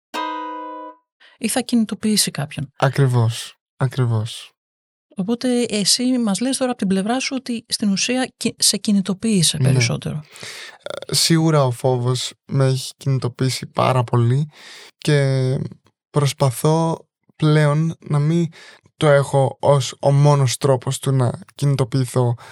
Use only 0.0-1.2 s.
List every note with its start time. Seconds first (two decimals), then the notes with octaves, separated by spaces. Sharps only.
0.14 D#4 B4 C5 D#6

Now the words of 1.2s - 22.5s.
ή θα κινητοποιήσει κάποιον. Ακριβώς. Ακριβώς. Οπότε εσύ μας λες τώρα από την πλευρά σου ότι στην ουσία κι- σε κινητοποίησε Ναι. περισσότερο. Σίγουρα ο φόβος με έχει κινητοποιήσει πάρα πολύ και προσπαθώ πλέον να μην το έχω ως ο μόνος τρόπος του να κινητοποιηθώ